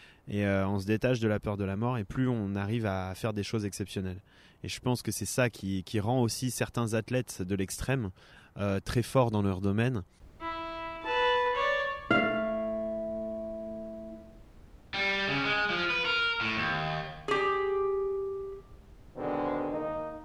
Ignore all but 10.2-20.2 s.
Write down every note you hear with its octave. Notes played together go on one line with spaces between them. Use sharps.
E4
B4 A5
C#5 D5
A3 E4 F5
G3
C#3
G#3
F3
B4
A#4
A2
D#2
G4 G#4
B2 D3 D#3 G#3 C4
D#3 A#3 D#4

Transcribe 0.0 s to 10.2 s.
et euh, on se détache de la peur de la mort, et plus on arrive à faire des choses exceptionnelles. Et je pense que c'est ça qui, qui rend aussi certains athlètes de l'extrême euh, très forts dans leur domaine.